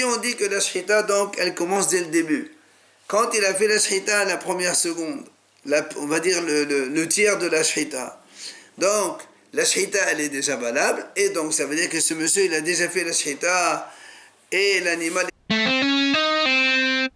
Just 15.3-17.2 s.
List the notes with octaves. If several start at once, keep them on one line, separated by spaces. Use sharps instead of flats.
A3
C4
C#4
D#4
C4